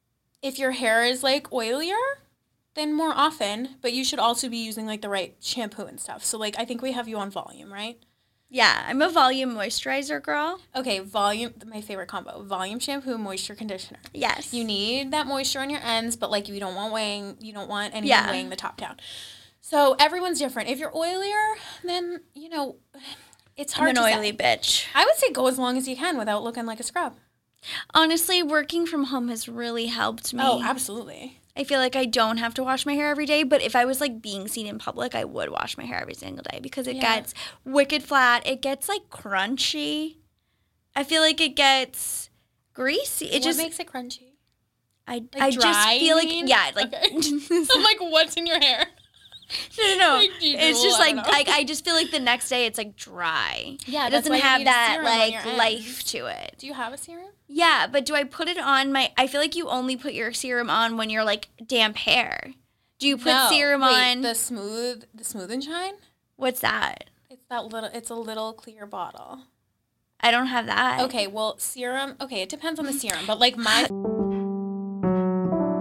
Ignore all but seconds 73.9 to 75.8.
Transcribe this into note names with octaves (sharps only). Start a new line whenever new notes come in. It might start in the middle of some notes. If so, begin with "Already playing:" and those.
Already playing: G3
A3
G3
F#3
F#3
E4
D4